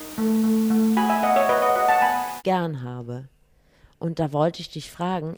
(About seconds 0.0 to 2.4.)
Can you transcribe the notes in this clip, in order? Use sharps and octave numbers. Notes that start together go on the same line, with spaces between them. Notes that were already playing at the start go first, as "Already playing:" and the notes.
Already playing: D#4
A3
A3
A3
F#4 G#5 B5
E5 G#5
B3 D#5 F#5
C#5 E5
F#4 B4 D#5
D#5 F#5
F#4 D#5 F#5
F#5 A5
B3 G#5 B5